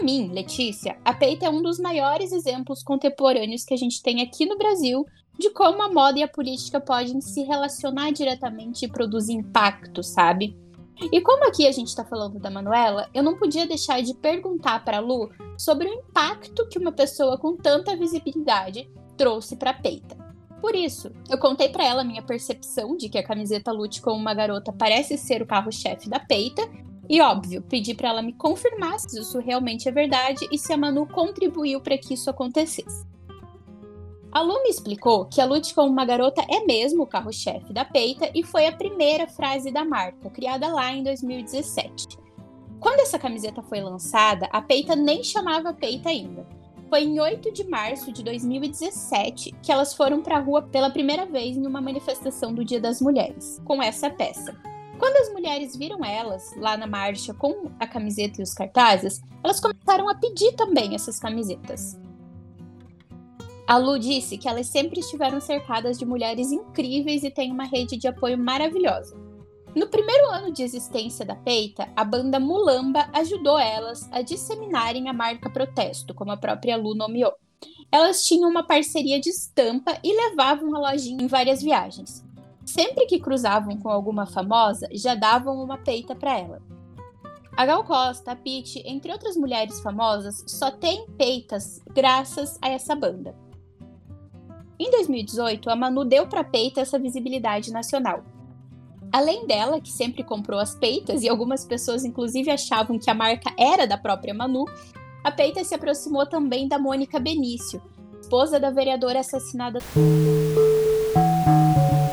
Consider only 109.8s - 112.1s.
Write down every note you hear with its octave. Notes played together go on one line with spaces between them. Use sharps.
D#3 A4
A4
A4
A4
E3 F#5
D#3 F#5
D3 C#5
D3